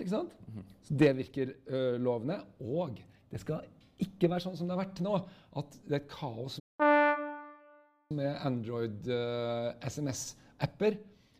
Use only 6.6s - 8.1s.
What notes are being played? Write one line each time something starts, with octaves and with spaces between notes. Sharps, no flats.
D4